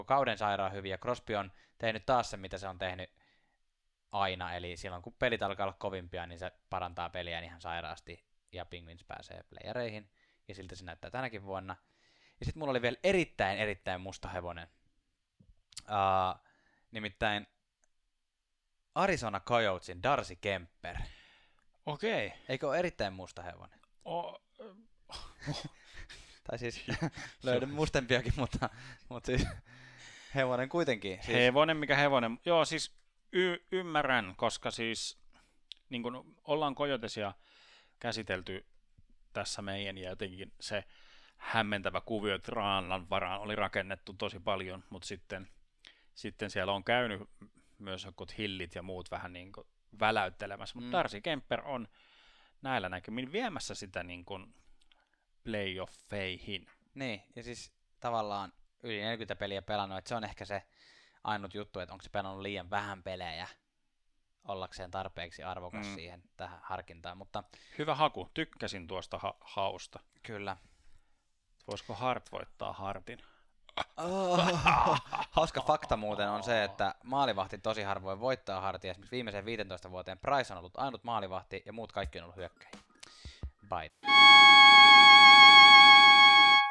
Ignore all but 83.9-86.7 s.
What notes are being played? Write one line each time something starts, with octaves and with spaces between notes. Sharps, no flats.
G#5 C#6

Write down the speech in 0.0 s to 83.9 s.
kauden sairaan hyvin, ja Crosby on tehnyt taas se, mitä se on tehnyt aina, eli silloin kun pelit alkaa olla kovimpia, niin se parantaa peliä ihan sairaasti, ja Penguins pääsee playereihin, ja siltä se näyttää tänäkin vuonna. Ja sitten mulla oli vielä erittäin, erittäin musta hevonen. Uh, nimittäin Arizona Coyotesin Darcy Kemper. Okei. Eikö ole erittäin musta hevonen? O- Tai siis löydän mustempiakin, mutta, mutta siis hevonen kuitenkin. Siis, Hevonen, mikä hevonen. Joo, siis y- ymmärrän, koska siis niin kun ollaan kojotesia käsitelty tässä meidän ja jotenkin se hämmentävä kuvio, että Raanlan varaan oli rakennettu tosi paljon, mutta sitten, sitten siellä on käynyt myös jokut hillit ja muut vähän niin kuin väläyttelemässä, mutta mm. Darcy Kemper on näillä näkymin viemässä sitä niin kuin playoffeihin. Niin, ja siis tavallaan yli 40 peliä pelannut, että se on ehkä se ainut juttu, että onko se pelannut liian vähän pelejä ollakseen tarpeeksi arvokas mm. siihen tähän harkintaan, mutta Hyvä haku, tykkäsin tuosta ha- hausta. kyllä. Voisiko Hart voittaa Hartin? Oh. Hauska fakta muuten on se, että maalivahti tosi harvoin voittaa hartia. Esimerkiksi viimeiseen 15 vuoteen Price on ollut ainut maalivahti ja muut kaikki on ollut hyökkäjiä. By